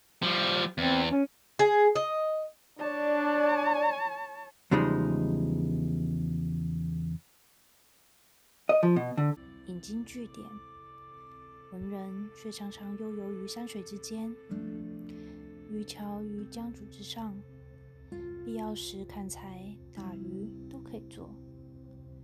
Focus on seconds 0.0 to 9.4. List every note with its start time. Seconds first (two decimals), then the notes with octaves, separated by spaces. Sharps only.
0.22 F3 G3
0.78 E2 C4
1.11 C#4
1.59 G#4
1.95 D#5
2.80 D4 C#5 D5 A5
4.71 E2 C#3 F3 G3 G#3 D#4
8.69 D#5
8.83 F3
8.96 B2
9.17 D3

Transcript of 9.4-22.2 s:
引经据典；文人却常常悠游于山水之间，渔樵于江渚之上，必要时砍柴打鱼都可以做。